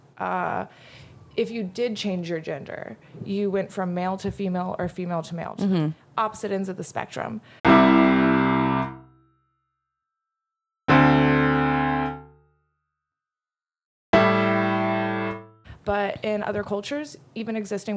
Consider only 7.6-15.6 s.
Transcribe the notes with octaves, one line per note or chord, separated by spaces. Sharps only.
C2 C3 G3 E4
D2 D3 C4
A2 G3 E4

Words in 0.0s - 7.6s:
uh, if you did change your gender, you went from male to female or female to male, to Mm-hmm. opposite ends of the spectrum.